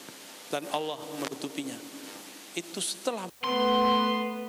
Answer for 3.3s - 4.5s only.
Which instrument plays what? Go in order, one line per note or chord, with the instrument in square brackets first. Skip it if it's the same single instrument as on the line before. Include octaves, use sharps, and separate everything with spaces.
[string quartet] A3 B3 [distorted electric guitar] C6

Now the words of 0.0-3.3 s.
Dan Allah menutupinya. Itu setelah